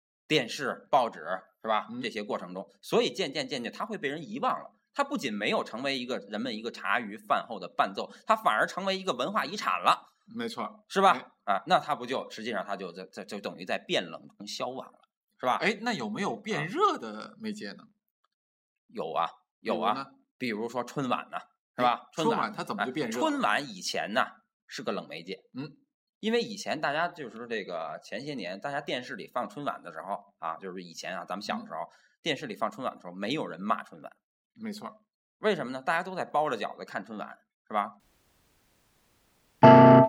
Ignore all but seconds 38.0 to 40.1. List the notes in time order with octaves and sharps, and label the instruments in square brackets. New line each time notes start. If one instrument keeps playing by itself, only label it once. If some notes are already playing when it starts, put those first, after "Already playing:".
[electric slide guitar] C3 A#3 [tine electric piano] E5 A5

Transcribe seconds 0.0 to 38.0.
电视、报纸，是吧？嗯这些过程中，所以渐渐渐渐，它会被人遗忘了。它不仅没有成为一个人们一个茶余饭后的伴奏，它反而成为一个文化遗产了。没错。是吧？啊，那它不就实际上它就在在就等于在变冷中消亡了，是吧？哎，那有没有变热的媒介呢？有啊，有啊，比如说春晚呢，是吧？春晚晚它怎么就哎变热？春晚以前呢是个冷媒介，嗯，因为以前大家就是这个前些年大家电视里放春晚的时候啊，就是以前啊咱们小的时候、电视里放春晚的时候，没有人骂春晚，没错。为什么呢？大家都在包着饺子看春晚。是吧？